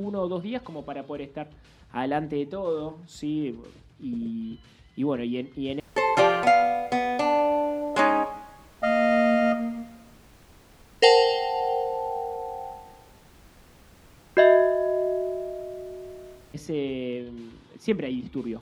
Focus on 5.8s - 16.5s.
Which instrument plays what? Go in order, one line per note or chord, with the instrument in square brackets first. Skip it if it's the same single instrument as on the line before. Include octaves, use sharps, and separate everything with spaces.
[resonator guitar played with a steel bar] A4 C5
F3 F4 G4 D5
B3 F5
B3
D4
G#3 C#4 D#4
[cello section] A#3 [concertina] D#5 F5
[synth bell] A#4 C5 F#5 G5 A5
[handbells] F#4 D#5 E5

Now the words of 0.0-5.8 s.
uno o dos días como para poder estar adelante de todo, sí. Y, y bueno, y en, y en